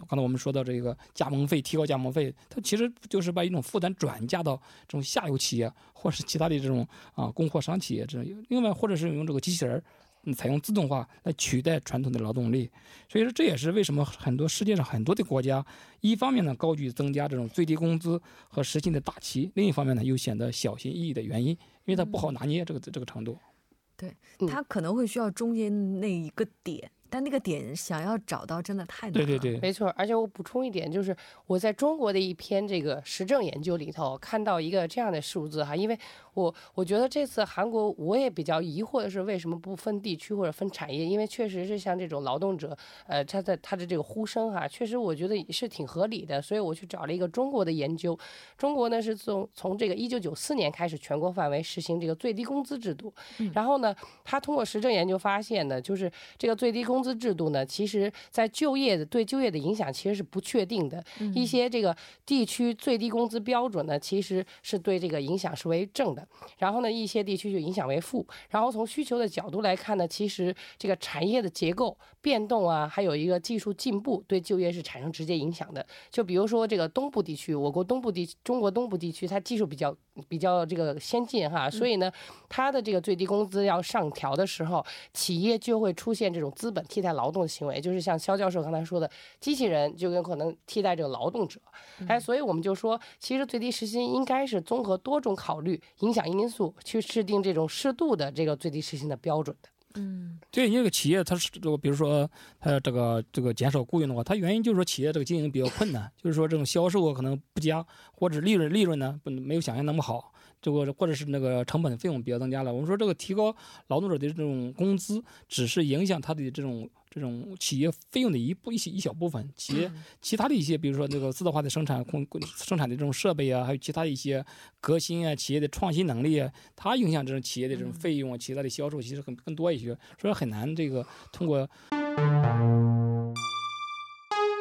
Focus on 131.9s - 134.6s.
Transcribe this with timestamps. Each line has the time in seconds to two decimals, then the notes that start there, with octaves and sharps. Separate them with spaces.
131.92 D4
132.17 D3
132.43 A#2
133.36 D6
134.31 G#4